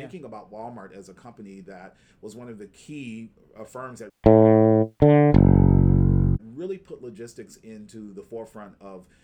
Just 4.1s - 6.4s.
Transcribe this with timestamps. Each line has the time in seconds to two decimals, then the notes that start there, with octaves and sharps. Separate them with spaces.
4.26 A2
5.02 D3
5.34 F#1